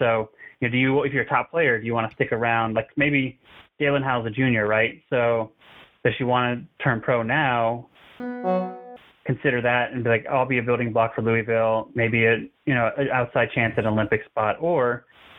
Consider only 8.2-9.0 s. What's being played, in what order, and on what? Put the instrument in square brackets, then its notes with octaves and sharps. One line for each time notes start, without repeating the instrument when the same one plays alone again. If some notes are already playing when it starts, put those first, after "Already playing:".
Already playing: [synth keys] B3
[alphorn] F#3